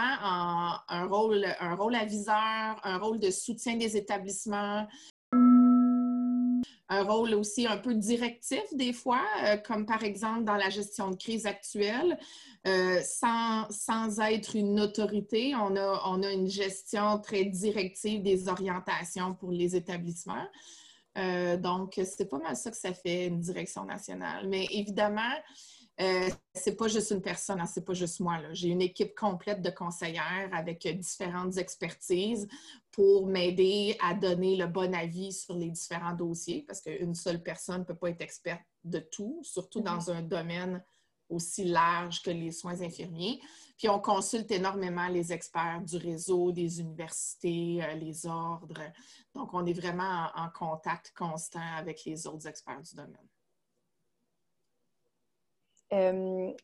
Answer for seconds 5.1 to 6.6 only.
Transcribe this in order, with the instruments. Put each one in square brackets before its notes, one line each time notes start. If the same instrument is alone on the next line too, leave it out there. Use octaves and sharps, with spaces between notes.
[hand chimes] B3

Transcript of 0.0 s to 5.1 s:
un, rôle, un rôle aviseur, un rôle de soutien des établissements,